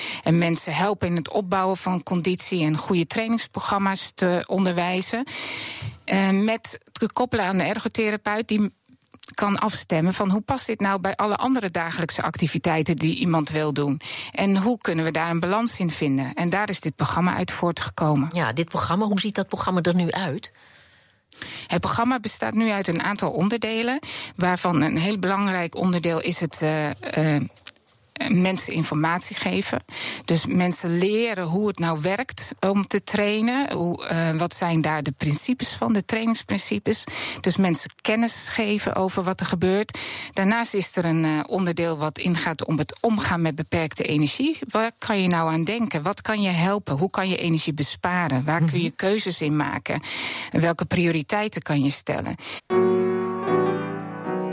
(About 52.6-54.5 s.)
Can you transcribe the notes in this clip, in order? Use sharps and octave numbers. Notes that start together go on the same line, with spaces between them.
A2 F#3 A#3 F#4
G4
A2 E3 G3 B3 D4 F#4
G4
D#3 F#3 B3 D#4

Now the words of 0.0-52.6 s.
en mensen helpen in het opbouwen van conditie en goede trainingsprogramma's te onderwijzen. Uh, met te koppelen aan de ergotherapeut, die kan afstemmen van hoe past dit nou bij alle andere dagelijkse activiteiten die iemand wil doen. En hoe kunnen we daar een balans in vinden. En daar is dit programma uit voortgekomen. Ja, dit programma, hoe ziet dat programma er nu uit? Het programma bestaat nu uit een aantal onderdelen, waarvan een heel belangrijk onderdeel is het. Uh, uh, mensen informatie geven. Dus mensen leren hoe het nou werkt om te trainen. Hoe, uh, wat zijn daar de principes van, de trainingsprincipes. Dus mensen kennis geven over wat er gebeurt. Daarnaast is er een uh, onderdeel wat ingaat om het omgaan met beperkte energie. Waar kan je nou aan denken? Wat kan je helpen? Hoe kan je energie besparen? Waar kun je mhm. keuzes in maken? En welke prioriteiten kan je stellen?